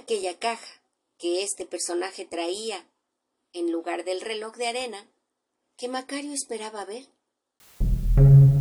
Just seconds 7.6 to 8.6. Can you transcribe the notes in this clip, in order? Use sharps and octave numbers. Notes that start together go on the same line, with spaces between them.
E1
C#3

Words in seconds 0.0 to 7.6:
aquella caja que este personaje traía en lugar del reloj de arena que Macario esperaba ver,